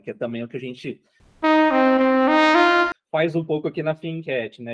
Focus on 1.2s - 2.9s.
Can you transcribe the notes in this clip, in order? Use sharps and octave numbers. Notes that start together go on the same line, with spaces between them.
D#4
C4
C4
D#4
F4